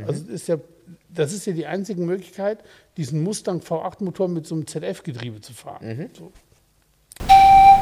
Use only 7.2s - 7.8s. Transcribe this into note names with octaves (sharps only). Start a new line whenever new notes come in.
G5